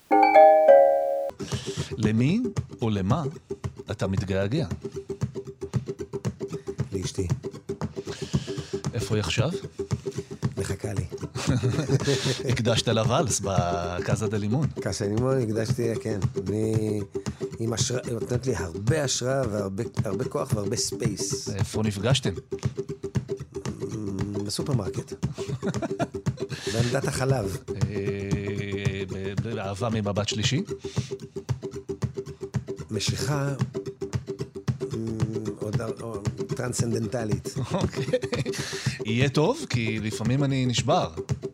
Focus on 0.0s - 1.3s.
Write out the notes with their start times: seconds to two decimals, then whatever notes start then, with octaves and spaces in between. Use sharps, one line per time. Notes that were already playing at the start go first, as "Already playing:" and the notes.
0.11 D#4 G#4 C5 G5
0.23 G#5
0.35 D#5 G5
0.68 C#5 F5